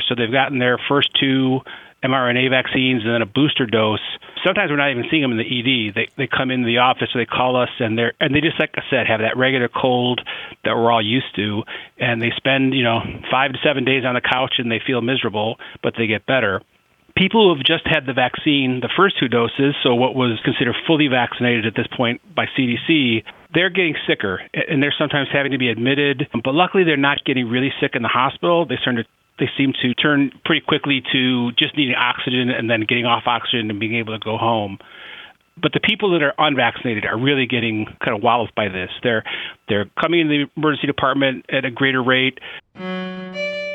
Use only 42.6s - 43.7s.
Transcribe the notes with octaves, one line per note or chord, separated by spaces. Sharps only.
F#3
D5